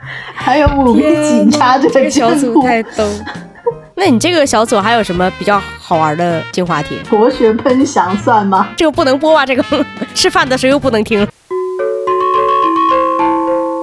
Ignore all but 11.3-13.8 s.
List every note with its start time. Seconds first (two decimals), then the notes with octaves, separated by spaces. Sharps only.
11.51 F#4
11.79 A4 C#5
12.07 F#4 C6
12.21 C#6
12.34 A4 C#5 C6
12.48 C#6
12.62 E4 C6
12.76 C#6
12.89 C5 C6
13.19 E4 A5
13.47 C5